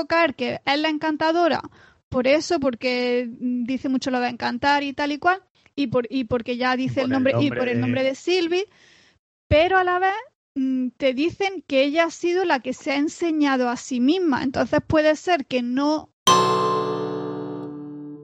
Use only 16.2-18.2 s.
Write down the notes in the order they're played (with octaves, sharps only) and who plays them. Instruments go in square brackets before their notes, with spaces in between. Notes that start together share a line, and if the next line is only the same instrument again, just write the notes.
[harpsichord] B1 D4 C5 [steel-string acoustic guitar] D3 [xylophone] C6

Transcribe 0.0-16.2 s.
caer que es la encantadora por eso, porque dice mucho lo de encantar y tal y cual, y, por, y porque ya dice por el el nombre, y nombre por el nombre de Sylvie, pero a la vez mm, te dicen que ella ha sido la que se ha enseñado a sí misma. Entonces puede ser que no,